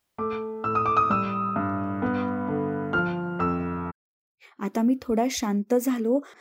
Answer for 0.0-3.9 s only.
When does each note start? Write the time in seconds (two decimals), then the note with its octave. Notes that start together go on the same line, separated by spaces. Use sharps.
0.18 A3 D6
0.64 A2 E6
0.75 D#6
0.86 D6
0.97 D#6
1.10 G3 E6
1.56 G2
2.02 B3
2.48 D3
2.93 F3 F6
3.39 F2 E6